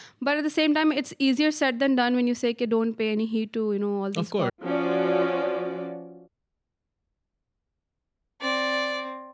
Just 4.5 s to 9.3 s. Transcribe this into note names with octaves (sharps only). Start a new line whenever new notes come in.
F3 C#4 F#4 D5
C4 D5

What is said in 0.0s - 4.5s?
But at the same time, it's easier said than done when you say, "Okay, don't pay any heed to you know all these course.